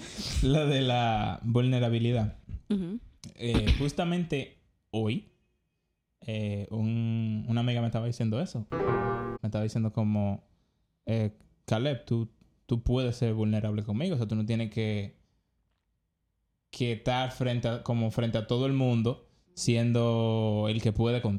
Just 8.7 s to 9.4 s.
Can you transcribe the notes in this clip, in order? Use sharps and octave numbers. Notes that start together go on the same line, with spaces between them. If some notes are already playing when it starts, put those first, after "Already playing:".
E3
G3
A#2